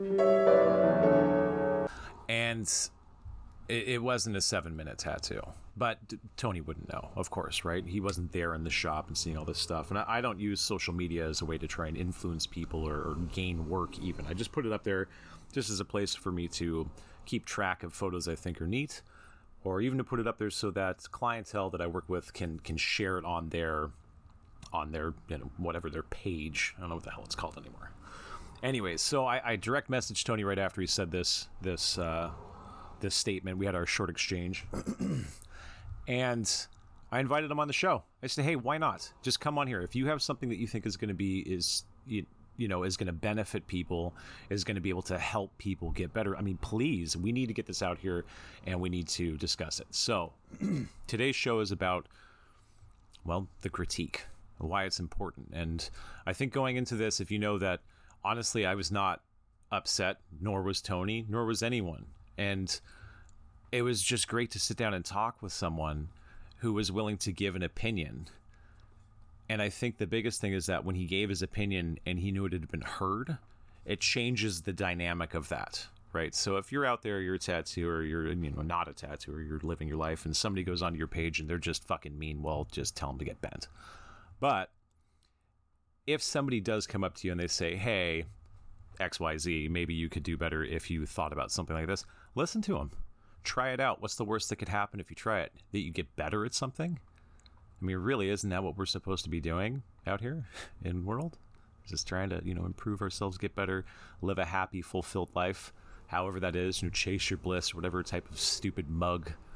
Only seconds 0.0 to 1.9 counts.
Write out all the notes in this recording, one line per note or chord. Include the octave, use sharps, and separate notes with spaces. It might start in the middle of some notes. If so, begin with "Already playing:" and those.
Already playing: G3
G3
C#5 E5
G3
F#1 B4 D5
F#1
E2
D3 A4 C#5